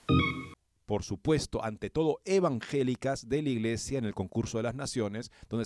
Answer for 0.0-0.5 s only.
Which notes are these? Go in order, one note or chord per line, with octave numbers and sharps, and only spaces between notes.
F2 C3 D#3 D#6
C#6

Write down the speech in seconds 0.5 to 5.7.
por supuesto, ante todo evangélicas de la iglesia en el concurso de las naciones, donde